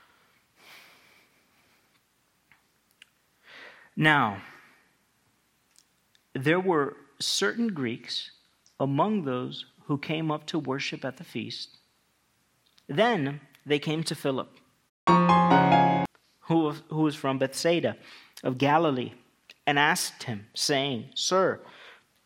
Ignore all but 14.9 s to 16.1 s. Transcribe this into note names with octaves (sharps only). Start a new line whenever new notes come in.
F3 A#5 C#6
G#5 C6
C#3 F#5 A#5
F5 G#5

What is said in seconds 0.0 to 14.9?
Now, there were certain Greeks among those who came up to worship at the feast. Then they came to Philip,